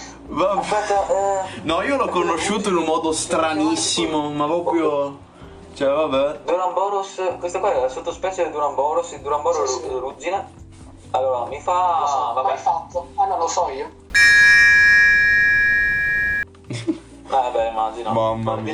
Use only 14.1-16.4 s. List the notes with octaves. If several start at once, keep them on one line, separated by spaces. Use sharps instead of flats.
G#6 A#6 D7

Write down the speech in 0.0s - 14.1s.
Vabbè. Aspetta, eh, No, io l'ho conosciuto in un modo stranissimo, ma proprio... Cioè, vabbè. Duran Boros, questa qua è la sottospecie del Duran Boros, il Duran Boros Sì, sì. ruggine. Allora, mi Lo so, fa... mai vabbè, fatto. Ah no, lo so io.